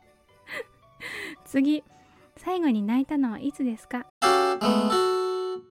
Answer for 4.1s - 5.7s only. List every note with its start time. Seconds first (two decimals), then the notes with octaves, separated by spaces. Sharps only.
4.22 C#4 F#4 G4 A4 F5 A5
4.61 G#3 A3 B3
4.90 F#4 A4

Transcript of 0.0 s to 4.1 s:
次最後に泣いたのはいつですか？